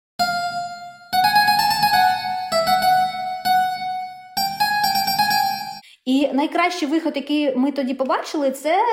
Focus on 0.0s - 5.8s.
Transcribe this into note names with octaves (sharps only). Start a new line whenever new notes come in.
F5
F#5
G#5
G#5
G#5
A5
A5
G#5
F#5
E5
F#5
F#5
F#5
G5
G#5
G5
G5
G5
G#5
G5